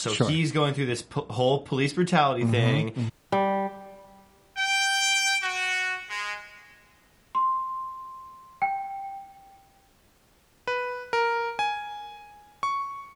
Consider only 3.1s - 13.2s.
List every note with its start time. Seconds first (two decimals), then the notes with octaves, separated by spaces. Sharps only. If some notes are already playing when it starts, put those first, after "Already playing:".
3.32 G3
4.58 G5
5.43 F#4
6.10 G#3
7.35 C6
8.62 G5
10.67 B4
11.13 A#4
11.59 G#5
12.63 C#6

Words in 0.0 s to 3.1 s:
So Sure. Mm-hmm, he's going through this p- whole police brutality thing,